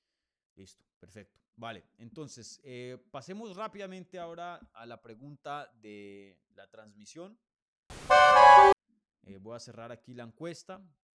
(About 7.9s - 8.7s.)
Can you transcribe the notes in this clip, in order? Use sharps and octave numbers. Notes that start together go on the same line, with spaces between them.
C5 D5 F#5 C6
C#5 G#5 B5
G4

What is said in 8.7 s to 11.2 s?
Eh, voy a cerrar aquí la encuesta.